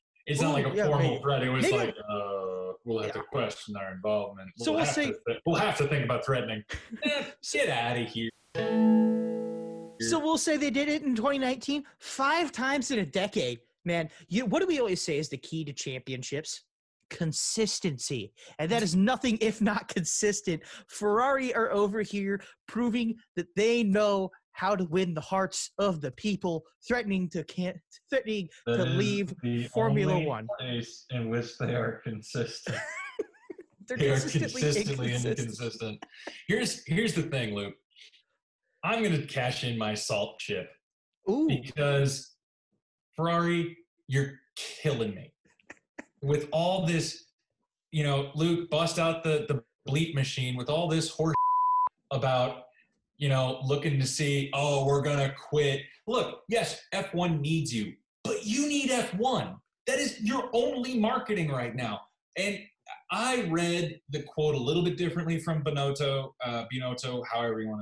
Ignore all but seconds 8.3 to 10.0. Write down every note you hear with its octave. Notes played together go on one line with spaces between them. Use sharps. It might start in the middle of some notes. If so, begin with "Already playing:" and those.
E3 A3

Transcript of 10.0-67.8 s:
So we'll say they did it in 2019 five times in a decade. Man, you, what do we always say is the key to championships? Consistency. And that is mm-hmm. nothing if not consistent. Ferrari are over here proving that they know how to win the hearts of the people, threatening to can't threatening That to leave the Formula only One. place in which they are consistent. They're they are consistently, consistently inconsistent. inconsistent. Here's here's the thing, Luke. I'm going to cash in my salt chip Ooh, because Ferrari, you're killing me with all this. You know, Luke, bust out the the bleep machine with all this horse about you know looking to see. Oh, we're gonna quit. Look, yes, F1 needs you, but you need F1. That is your only marketing right now. And I read the quote a little bit differently from Bonotto, uh, Binotto, however you want